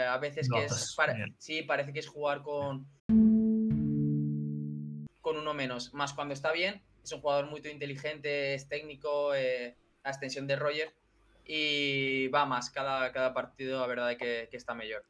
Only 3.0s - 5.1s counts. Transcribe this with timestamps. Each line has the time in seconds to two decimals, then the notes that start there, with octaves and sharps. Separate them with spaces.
3.09 A3
3.71 D3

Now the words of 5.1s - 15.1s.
con, uno menos. Más cuando está bien, es un jugador muy inteligente, es técnico, eh, la extensión de Roger, e vá mais, cada, cada partido a verdade é que, que está melhor.